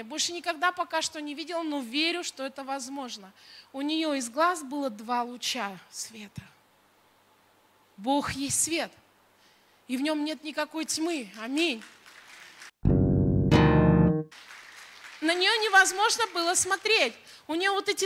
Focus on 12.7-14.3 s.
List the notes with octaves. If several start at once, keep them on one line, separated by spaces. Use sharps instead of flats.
G1 C2 F#2
D2 B2 D#3 F3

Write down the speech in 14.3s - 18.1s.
На нее невозможно было смотреть. У нее вот эти